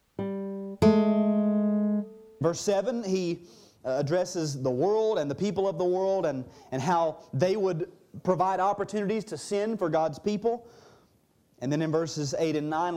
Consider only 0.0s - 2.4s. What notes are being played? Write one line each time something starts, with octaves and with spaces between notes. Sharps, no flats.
G3
G#3 A3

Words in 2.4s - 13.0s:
verse 7, he Uh, addresses the world and the people of the world and, and how they would provide opportunities to sin for God's people. And then in verses 8 and 9